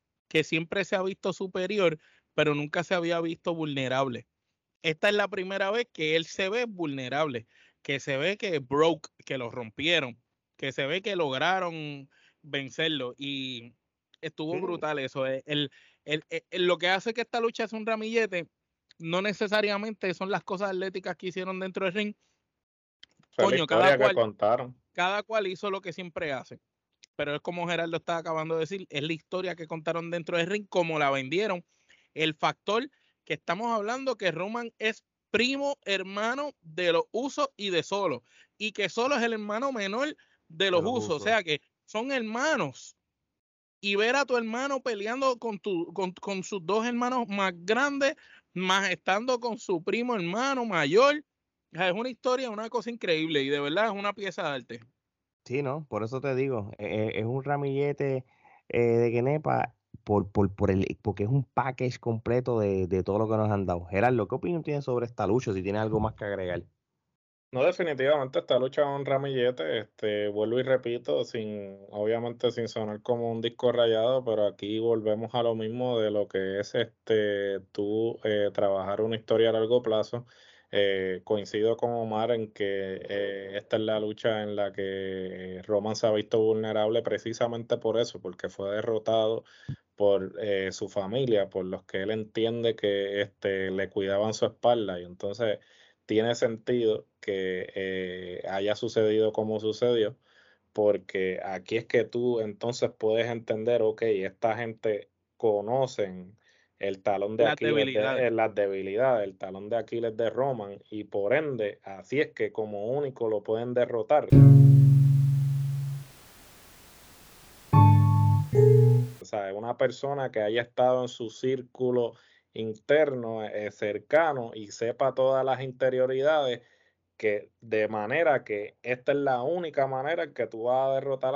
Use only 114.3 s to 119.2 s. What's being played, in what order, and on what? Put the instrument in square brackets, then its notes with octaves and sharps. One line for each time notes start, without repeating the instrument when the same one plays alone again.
[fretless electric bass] A#2 C#3
[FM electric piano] G#2 D3 A5 C#6
B2 G#4 A4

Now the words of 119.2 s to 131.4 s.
O sea, una persona que haya estado en su círculo interno, eh, cercano, y sepa todas las interioridades, que de manera que esta es la única manera en que tú vas a derrotar